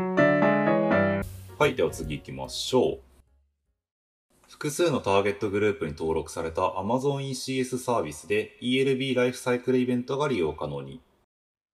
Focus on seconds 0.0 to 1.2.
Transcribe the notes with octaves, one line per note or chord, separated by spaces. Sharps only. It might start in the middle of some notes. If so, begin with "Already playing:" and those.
Already playing: F#3
D3 D5 E5
G#3 D5 E5
E3 C#5 D#5
G2 D5 E5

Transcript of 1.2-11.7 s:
はい、では次行きましょう。複数のターゲットグループに登録された Amazon ECS サービスで ELB ライフサイクルイベントが利用可能に。